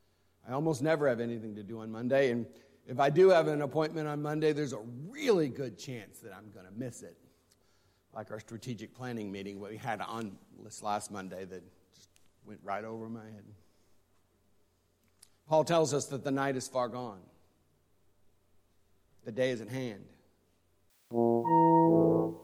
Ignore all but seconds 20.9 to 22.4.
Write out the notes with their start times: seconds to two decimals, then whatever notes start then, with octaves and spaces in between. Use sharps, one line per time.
21.13 A#2
21.46 E3 A#5
21.87 G#1 A2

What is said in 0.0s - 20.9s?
I almost never have anything to do on Monday. And if I do have an appointment on Monday, there's a really good chance that I'm going to miss it. Like our strategic planning meeting we had on this last Monday that just went right over my head. Paul tells us that the night is far gone, the day is at hand.